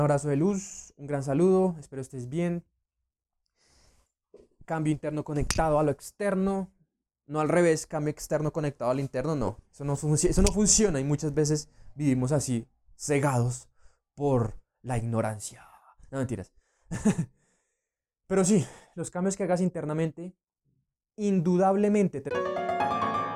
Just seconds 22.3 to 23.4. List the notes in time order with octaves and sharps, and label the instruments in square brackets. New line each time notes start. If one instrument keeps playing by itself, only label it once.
[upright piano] B4
F#3 C#5
D5
F#3 F5
F5
A1 G#5
D6
A1 C#6
D6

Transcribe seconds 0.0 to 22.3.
abrazo de luz, un gran saludo, espero estés bien. Cambio interno conectado a lo externo, no al revés, cambio externo conectado al interno, no. Eso no, eso no funciona y muchas veces vivimos así, cegados por la ignorancia. No mentiras. Pero sí, los cambios que hagas internamente, indudablemente, te